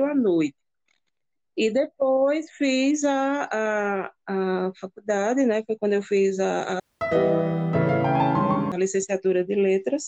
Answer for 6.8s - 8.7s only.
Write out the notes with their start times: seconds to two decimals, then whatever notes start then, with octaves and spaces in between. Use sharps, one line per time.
7.01 E5
7.11 E3 G3 B3 D#5
7.73 C#3 E3 A3 C#4 E4 E5
7.89 F5
8.04 G5
8.15 G#5
8.20 A5
8.35 G2 D#3 G#3 C#4 C6
8.50 C#6